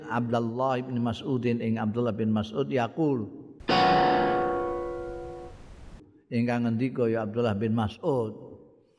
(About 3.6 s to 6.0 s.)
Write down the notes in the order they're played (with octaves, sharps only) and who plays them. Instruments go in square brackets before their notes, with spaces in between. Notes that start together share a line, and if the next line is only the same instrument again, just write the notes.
[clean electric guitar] F4 A#4 B4 C#5 F5 F#5